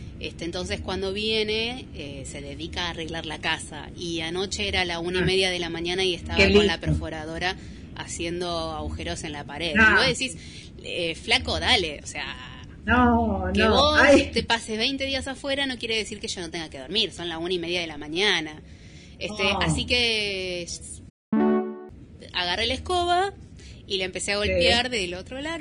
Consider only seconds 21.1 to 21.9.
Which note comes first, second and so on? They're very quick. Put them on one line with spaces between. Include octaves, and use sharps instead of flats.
A3 D4 F#4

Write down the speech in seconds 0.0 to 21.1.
Este, entonces cuando viene eh, se dedica a arreglar la casa y anoche era la una y ah. media de la mañana y estaba con la perforadora haciendo agujeros en la pared. Y vos decís, eh, flaco, dale, o sea, no, que vos te pases 20 días afuera no quiere decir que yo no tenga que dormir, son las una y media de la mañana. Este, Así que